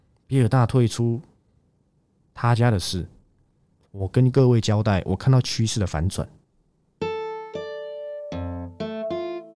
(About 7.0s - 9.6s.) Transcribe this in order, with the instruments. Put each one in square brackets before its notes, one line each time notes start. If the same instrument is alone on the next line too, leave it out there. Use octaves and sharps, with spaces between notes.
[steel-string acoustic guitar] A4
D5
F2
A3
F4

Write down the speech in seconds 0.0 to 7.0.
比尔大退出，他家的事。我跟各位交代，我看到趋势的反转，